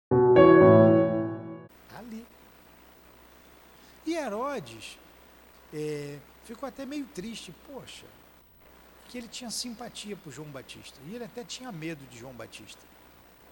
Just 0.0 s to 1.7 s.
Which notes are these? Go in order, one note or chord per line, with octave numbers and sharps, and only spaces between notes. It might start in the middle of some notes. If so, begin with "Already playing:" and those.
B2
E3 C#5
A2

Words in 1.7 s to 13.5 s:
Ali. E Herodes é, ficou até meio triste. Poxa, que ele tinha simpatia por João Batista. E ele até tinha medo de João Batista.